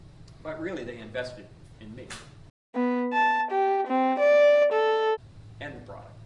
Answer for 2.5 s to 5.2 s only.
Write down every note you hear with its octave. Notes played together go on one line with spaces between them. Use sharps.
B3
A5
G4
C4
D5
A4